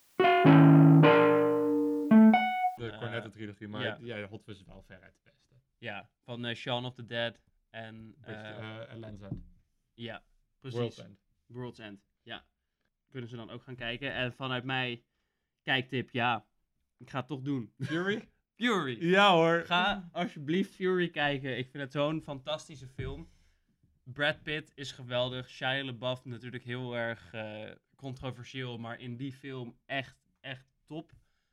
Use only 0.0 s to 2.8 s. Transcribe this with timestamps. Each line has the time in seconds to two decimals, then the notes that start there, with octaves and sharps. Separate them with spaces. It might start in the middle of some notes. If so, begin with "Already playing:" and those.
0.20 F#4 F5
0.45 D#3 C#4 E4
1.03 D4 A#4 D5 C6
2.11 A3
2.34 F#5